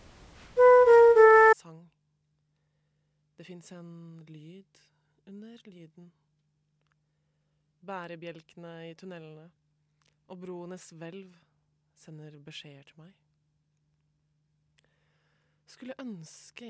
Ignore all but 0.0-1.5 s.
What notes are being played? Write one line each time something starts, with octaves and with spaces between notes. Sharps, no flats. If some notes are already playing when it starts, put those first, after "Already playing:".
B4
A#4
A4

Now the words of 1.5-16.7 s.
sang. Det fins en lyd under lyden. Bærebjelkene i tunnelene og broenes hvelv sender beskjeder til meg. Skulle ønske